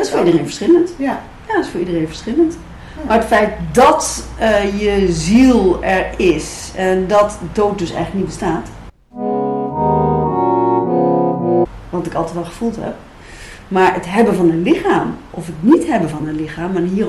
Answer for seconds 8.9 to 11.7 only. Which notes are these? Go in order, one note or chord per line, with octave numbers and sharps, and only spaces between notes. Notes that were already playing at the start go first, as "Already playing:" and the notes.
C#3 G#3 B3
D#2 D#3 G#3 B3 D#4
A#2 F#3 C#4 F#4
C#3 F3 B3
A#2 F3 B3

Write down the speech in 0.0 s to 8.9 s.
Dat is voor iedereen verschillend. Ja. Ja, dat is voor iedereen verschillend. Ja. Maar het feit dat eh, je ziel er is en dat dood dus eigenlijk niet bestaat,